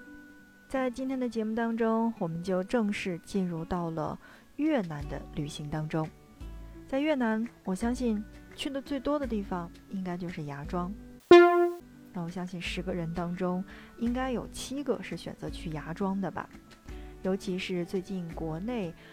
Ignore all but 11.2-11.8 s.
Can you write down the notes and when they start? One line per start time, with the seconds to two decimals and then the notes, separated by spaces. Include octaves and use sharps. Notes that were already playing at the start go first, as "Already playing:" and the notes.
11.31 F4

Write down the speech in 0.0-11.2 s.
在今天的节目当中，我们就正式进入到了越南的旅行当中。在越南，我相信去的最多的地方应该就是芽庄。